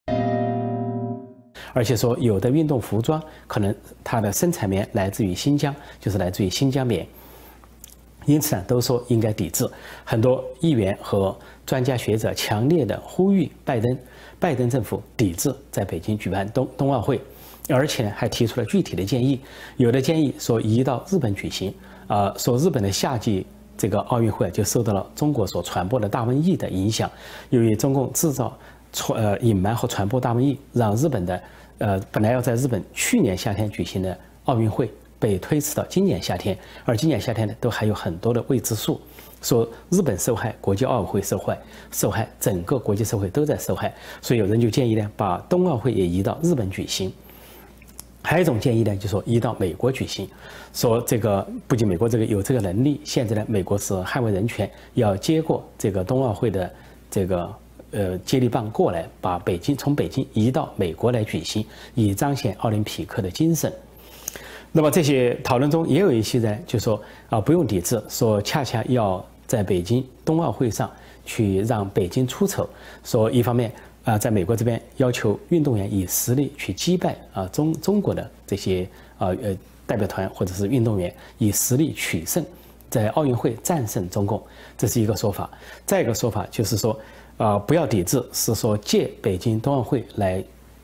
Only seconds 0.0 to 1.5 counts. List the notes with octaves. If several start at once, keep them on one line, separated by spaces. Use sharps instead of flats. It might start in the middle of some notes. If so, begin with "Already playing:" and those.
A#2 G3 B3 C4 D#5 F5